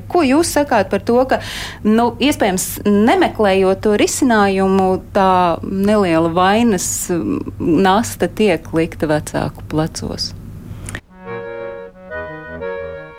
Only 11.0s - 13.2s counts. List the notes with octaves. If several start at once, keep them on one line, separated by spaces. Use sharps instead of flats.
F#3
A#2 A#4 C#5
A#2
F#3
F#3
F#3
E2 B4 D#5
D#3
E2
F#3 A#4 C#5
E2
D#3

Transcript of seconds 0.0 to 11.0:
Ko jūs sakāt par to, ka, nu, iespējams, nemeklējot to risinājumu, tā neliela vainas nasta tiek likta vecāku plecos?